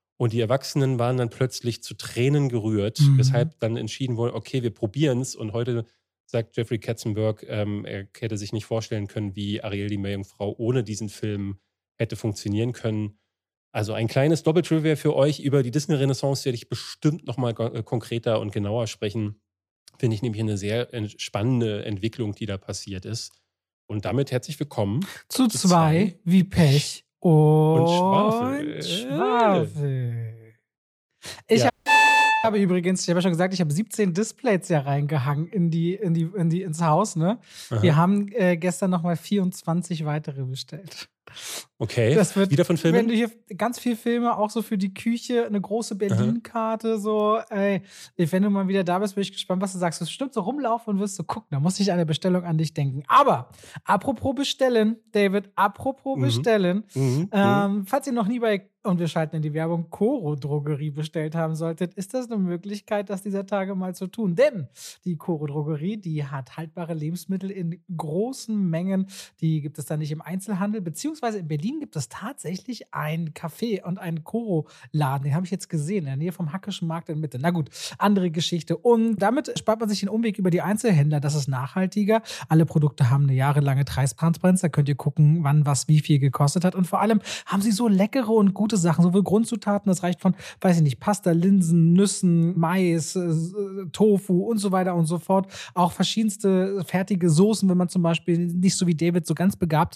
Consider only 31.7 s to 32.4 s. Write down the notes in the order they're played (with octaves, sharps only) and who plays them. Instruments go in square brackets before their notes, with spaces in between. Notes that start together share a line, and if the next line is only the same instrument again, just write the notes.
[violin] A5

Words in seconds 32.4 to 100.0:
habe übrigens, ich habe ja schon gesagt, ich habe 17 Displays ja reingehangen in die, in die, in die, ins Haus, ne? Aha. Wir haben äh, gestern nochmal 24 weitere bestellt. Okay. Das wird, Wieder von Filmen? Wenn du hier ganz viel Filme, auch so für die Küche, eine große Berlin-Karte, so, ey, wenn du mal wieder da bist, bin ich gespannt, was du sagst. Du wirst bestimmt so rumlaufen und wirst so gucken. Da muss ich eine Bestellung an dich denken. Aber, apropos bestellen, David, apropos mhm. bestellen, mhm. Ähm, falls ihr noch nie bei und wir schalten in die Werbung Coro Drogerie bestellt haben solltet, ist das eine Möglichkeit, das dieser Tage mal zu tun. Denn die Coro Drogerie, die hat haltbare Lebensmittel in großen Mengen. Die gibt es dann nicht im Einzelhandel, beziehungsweise in Berlin gibt es tatsächlich ein Café und einen Coro-Laden. Den habe ich jetzt gesehen, in der Nähe vom Hackischen Markt in Mitte. Na gut, andere Geschichte. Und damit spart man sich den Umweg über die Einzelhändler. Das ist nachhaltiger. Alle Produkte haben eine jahrelange Preistransparenz. Da könnt ihr gucken, wann was wie viel gekostet hat. Und vor allem haben sie so leckere und gute Sachen, sowohl Grundzutaten, das reicht von, weiß ich nicht, Pasta, Linsen, Nüssen, Mais, äh, Tofu und so weiter und so fort. Auch verschiedenste fertige Soßen, wenn man zum Beispiel nicht so wie David so ganz begabt